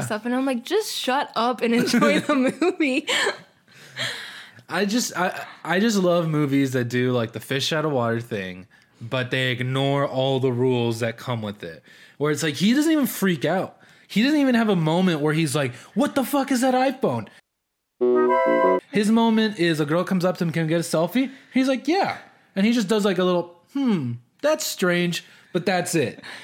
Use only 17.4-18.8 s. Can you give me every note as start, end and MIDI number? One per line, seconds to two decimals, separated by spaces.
18.01 18.30 47
18.13 18.25 63
18.28 18.76 72
18.28 18.76 76
18.28 18.76 83
18.46 18.57 34
18.63 18.76 42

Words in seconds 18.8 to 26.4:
His moment is a girl comes up to him, "Can we get a selfie?" He's like, "Yeah," and he just does like a little, "Hmm, that's strange," but that's it.